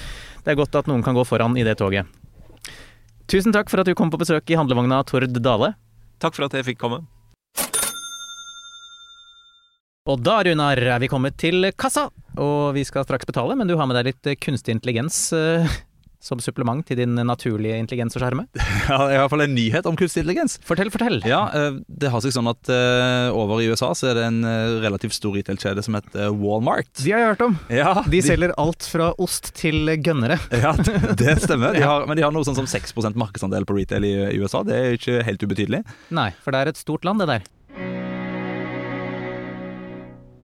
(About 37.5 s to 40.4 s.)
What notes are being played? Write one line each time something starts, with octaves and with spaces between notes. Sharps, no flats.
B2 F#3 C#4 D#4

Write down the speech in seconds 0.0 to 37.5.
det er godt at noen kan gå foran i det toget. Tusen takk for at du kom på besøk i handlevogna, Tord Dale. Takk for at jeg fikk komme. Og da, Runar, er vi kommet til kassa, og vi skal straks betale, men du har med deg litt kunstig intelligens eh, som supplement til din naturlige intelligens og sjarme? Ja, i hvert fall en nyhet om kunstig intelligens. Fortell, fortell. Ja, eh, Det har seg sånn at eh, over i USA så er det en eh, relativt stor retail-kjede som heter Walmart. De har jeg hørt om. Ja, De selger alt fra ost til gønnere. Ja, det stemmer. De har, men de har noe sånn som 6% markedsandel på retail i, i USA. Det er ikke helt ubetydelig. Nei, for det er et stort land, det der.